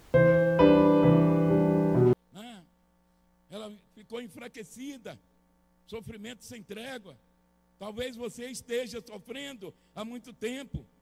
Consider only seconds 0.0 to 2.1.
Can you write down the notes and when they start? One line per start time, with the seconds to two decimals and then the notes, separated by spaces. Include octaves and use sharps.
0.14 E3 C5
0.58 G3 D4 B4
1.03 E3 B4
1.48 G3 D4
1.94 B2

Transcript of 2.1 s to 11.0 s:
né? Ela ficou enfraquecida, sofrimento sem trégua. Talvez você esteja sofrendo há muito tempo,